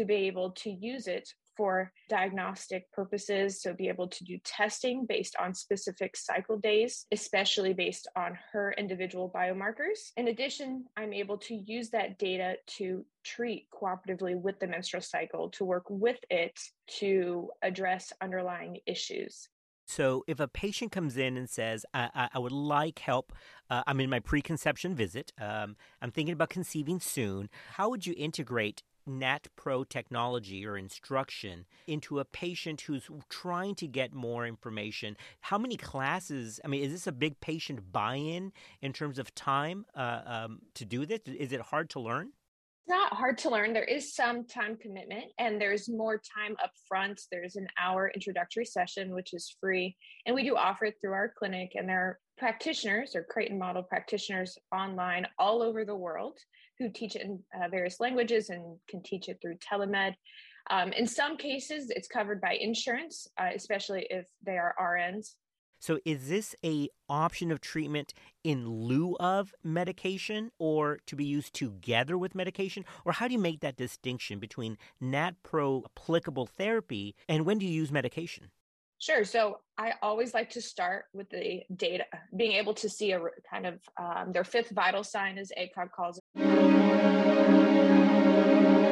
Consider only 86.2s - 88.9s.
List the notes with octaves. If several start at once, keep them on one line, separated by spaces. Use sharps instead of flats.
G3 G#3 C#4 D#4